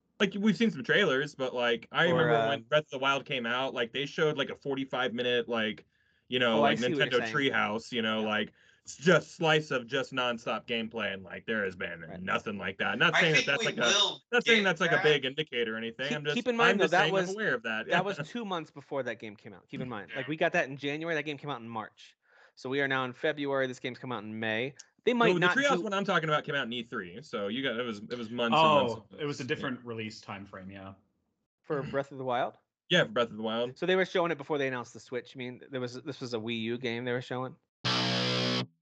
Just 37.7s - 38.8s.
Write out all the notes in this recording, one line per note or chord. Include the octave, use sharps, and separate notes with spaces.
B1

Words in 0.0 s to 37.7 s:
Like we've seen some trailers, but like I Or, remember uh, when Breath of the Wild came out, like they showed like a 45 minute like you know Oh, like see what you're Nintendo. Treehouse, you know Yeah. like it's just slice of just nonstop gameplay, and like there has been Right. nothing like that. Not saying that that's like a will. not saying that's like a big indicator or anything. Keep- I'm just keep in mind, I'm though, just that was- I'm aware of that. That was two months before that game came out. Keep in mind, like we got that in January. That game came out in March. So we are now in February. This game's come out in May. They might No, the not. Treehouse do- one I'm talking about came out in E3, so you got it was it was months. and months. Oh, it was a different release time frame. Yeah. for Breath of the Wild. Yeah, for Breath of the Wild. So they were showing it before they announced the Switch. I mean, there was this was a Wii U game they were showing.